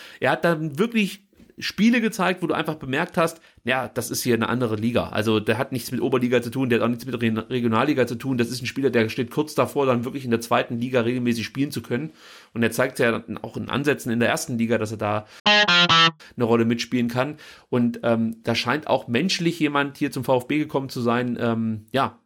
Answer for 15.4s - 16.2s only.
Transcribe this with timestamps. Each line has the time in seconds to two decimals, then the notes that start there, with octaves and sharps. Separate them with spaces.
15.46 G#3
15.68 F3
15.90 E3